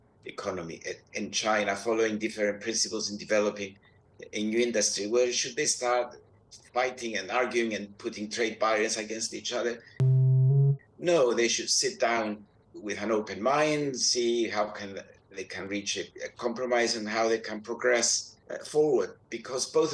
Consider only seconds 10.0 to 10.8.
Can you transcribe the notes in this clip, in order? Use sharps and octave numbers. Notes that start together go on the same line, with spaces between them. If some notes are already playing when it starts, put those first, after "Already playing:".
Already playing: C3
C#3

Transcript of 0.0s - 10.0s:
economy and China following different principles in developing a new industry. Where should they start fighting and arguing and putting trade barriers against each other?